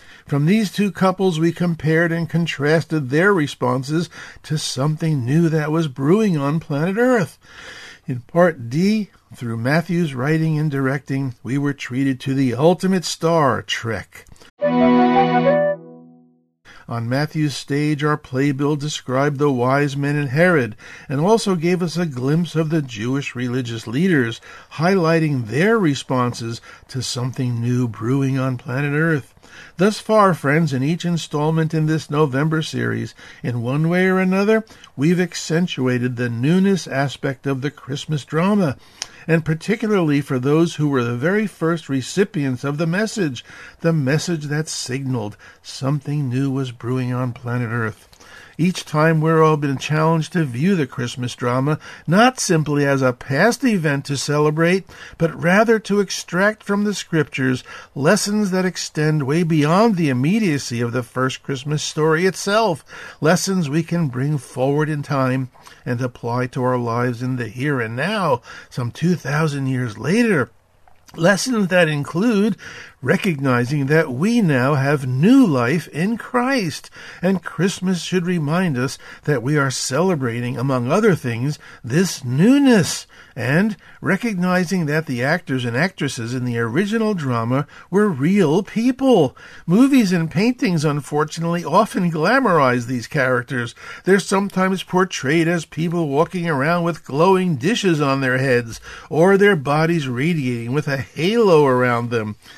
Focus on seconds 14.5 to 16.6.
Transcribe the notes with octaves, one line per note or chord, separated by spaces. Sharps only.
E3 B3 F#4 B4 D5
E5
F#5
G5
F#5
C#5
D5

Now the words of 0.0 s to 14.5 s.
From these two couples, we compared and contrasted their responses to something new that was brewing on planet Earth. In Part D, through Matthew's writing and directing, we were treated to the ultimate star, Trek.